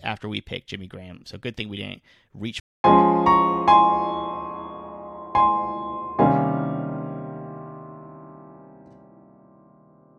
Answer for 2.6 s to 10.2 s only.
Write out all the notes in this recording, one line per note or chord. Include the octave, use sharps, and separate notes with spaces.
F3 G#3 C#4 G#5 C6
A#5 C#6
G#5 C6
G#5 C6
C3 D#3 G3 A#3 C#4 F5 G#5